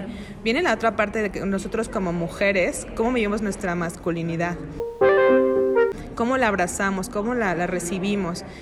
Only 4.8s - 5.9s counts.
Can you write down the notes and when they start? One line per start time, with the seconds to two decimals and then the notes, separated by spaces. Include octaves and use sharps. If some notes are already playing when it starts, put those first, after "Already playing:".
Already playing: A#4
5.01 G4 C5
5.09 D5
5.18 C5
5.28 C4
5.56 G4
5.75 A#4